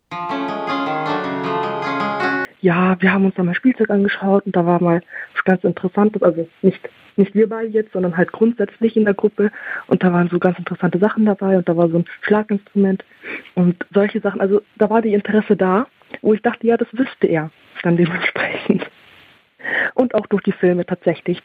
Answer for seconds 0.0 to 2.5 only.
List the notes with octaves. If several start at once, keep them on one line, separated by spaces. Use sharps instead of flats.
F3
A3 C#4
G#3
C#4 F4 G#4
D#3
F#3 A3 D4
C#3
F3 A3
G#3
C#4 F4 G#4
G#3
C#4 F#4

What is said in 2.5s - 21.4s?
ja, wir haben uns da mal Spielzeug angeschaut und da war mal was ganz Interessantes, also nicht, nicht wir beide jetzt, sondern halt grundsätzlich in der Gruppe und da waren so ganz interessante Sachen dabei und da war so ein Schlaginstrument und solche Sachen, also da war die Interesse da, wo ich dachte, ja, das wüsste er dann dementsprechend. Und auch durch die Filme tatsächlich.